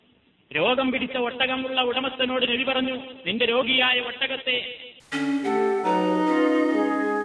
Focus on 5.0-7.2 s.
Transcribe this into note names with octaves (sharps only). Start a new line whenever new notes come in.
D3 C#4
A3 G4 A4 F#5
F#3 D#4 B4 A#5
C#4 F4 B4
G#3 G#4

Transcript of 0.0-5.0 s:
രോഗം പിടിച്ച ഒട്ടകമുള്ള ഉടമസ്ഥനോട് നബി പറഞ്ഞു നിന്റെ രോഗിയായ ഒട്ടകത്തെ